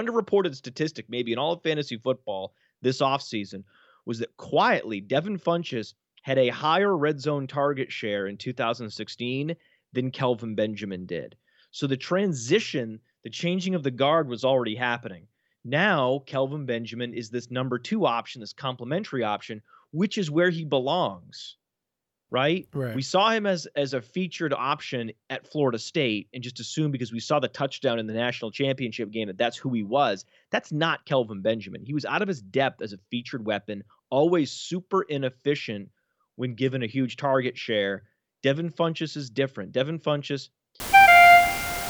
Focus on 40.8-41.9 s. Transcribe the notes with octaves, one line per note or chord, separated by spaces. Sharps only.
G5
F5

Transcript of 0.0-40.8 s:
underreported statistic maybe in all of fantasy football this offseason was that quietly Devin Funchess had a higher red zone target share in 2016 than Kelvin Benjamin did. So the transition, the changing of the guard was already happening. Now, Kelvin Benjamin is this number two option, this complementary option, which is where he belongs. Right? Right. We saw him as as a featured option at Florida State and just assumed because we saw the touchdown in the national championship game that that's who he was. That's not Kelvin Benjamin. He was out of his depth as a featured weapon, always super inefficient when given a huge target share. Devin Funchess is different. Devin Funchess